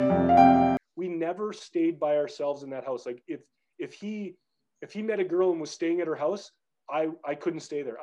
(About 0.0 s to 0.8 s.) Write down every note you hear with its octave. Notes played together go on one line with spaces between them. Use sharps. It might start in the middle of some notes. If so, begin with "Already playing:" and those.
Already playing: C3 D5
F2
F5
C3 G5